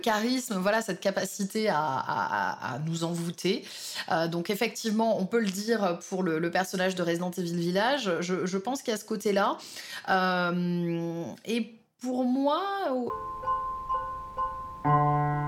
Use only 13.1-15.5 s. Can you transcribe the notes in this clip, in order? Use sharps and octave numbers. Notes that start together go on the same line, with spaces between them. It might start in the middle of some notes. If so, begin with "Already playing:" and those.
Already playing: E4 A4 C5 A5 C6
C5 A5 C6
C5 A5 C6
C5 A5 C6
D3 C5 A5 C6
E4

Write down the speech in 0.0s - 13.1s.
charisme, voilà, cette capacité à, nous envoûter. Euh, donc effectivement, on peut le dire pour le, personnage de Resident Evil Village. Je, pense qu'il y a ce côté-là. et pour moi,